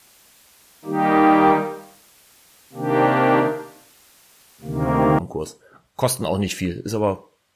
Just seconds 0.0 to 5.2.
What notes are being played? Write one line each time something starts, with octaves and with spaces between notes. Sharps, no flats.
D#3 G3 A#3 D#4 G4
C3 D#3 A#3 D4 G4
D2 C3 D#3 A#3